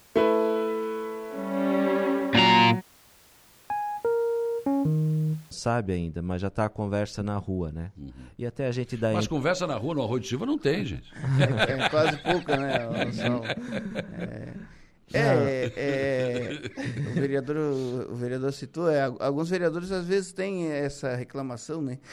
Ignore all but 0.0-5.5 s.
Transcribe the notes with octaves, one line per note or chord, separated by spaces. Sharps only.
A3 E4 B4
G3 C#4
A#2 F#3 A#5
G#5
A#4
C#4
D#3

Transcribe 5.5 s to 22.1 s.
sabe ainda, mas já tá a conversa na rua, né? E até a gente dá... Mas conversa na rua, no Arroio de Silva, não tem, gente. É quase pouca, né? É, é, é, o, vereador, o vereador citou, é, alguns vereadores às vezes têm essa reclamação, né?